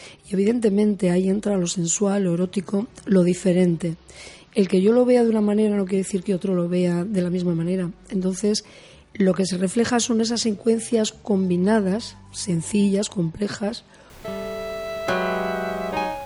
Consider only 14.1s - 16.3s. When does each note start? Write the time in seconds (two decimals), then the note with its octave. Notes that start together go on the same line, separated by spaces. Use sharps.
14.25 G3 A4 E5
15.08 F#3 G#3 G4 B4
15.92 D#4 C#5 G#5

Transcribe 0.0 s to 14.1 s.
Y evidentemente ahí entra lo sensual, lo erótico, lo diferente. El que yo lo vea de una manera no quiere decir que otro lo vea de la misma manera. Entonces, lo que se refleja son esas secuencias combinadas, sencillas, complejas